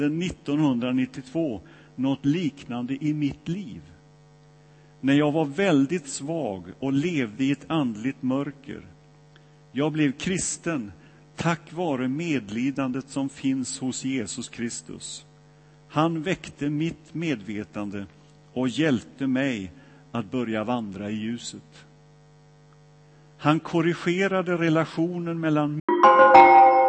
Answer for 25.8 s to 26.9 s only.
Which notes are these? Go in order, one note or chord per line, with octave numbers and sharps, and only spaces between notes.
F4
C5 G#5 C6
C5
F4 G5 A#5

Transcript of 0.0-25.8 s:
1992 något liknande i mitt liv. När jag var väldigt svag och levde i ett andligt mörker. Jag blev kristen tack vare medlidandet som finns hos Jesus Kristus. Han väckte mitt medvetande och hjälpte mig att börja vandra i ljuset. Han korrigerade relationen mellan